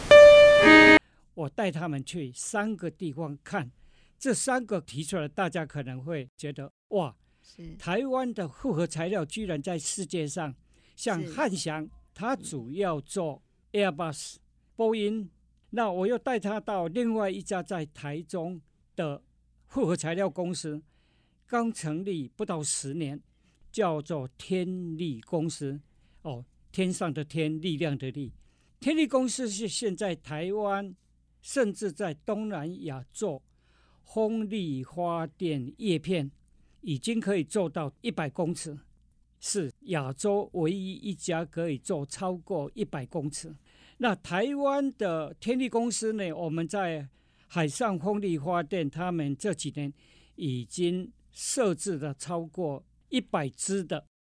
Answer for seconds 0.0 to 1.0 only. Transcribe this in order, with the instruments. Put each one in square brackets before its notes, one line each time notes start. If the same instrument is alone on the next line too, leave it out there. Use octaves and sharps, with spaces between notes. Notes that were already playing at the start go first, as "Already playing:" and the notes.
[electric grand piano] D5
[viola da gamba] D#4 G#4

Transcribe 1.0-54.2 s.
我带他们去三个地方看。这三个提出来，大家可能会觉得哇，是台湾的复合材料居然在世界上，像汉翔，它主要做 Airbus、波音。那我又带他到另外一家在台中的复合材料公司，刚成立不到十年，叫做天力公司。哦，天上的天，力量的力。天力公司是现在台湾，甚至在东南亚做。风力发电叶片已经可以做到一百公尺，是亚洲唯一一家可以做超过一百公尺。那台湾的天力公司呢？我们在海上风力发电，他们这几年已经设置了超过一百支的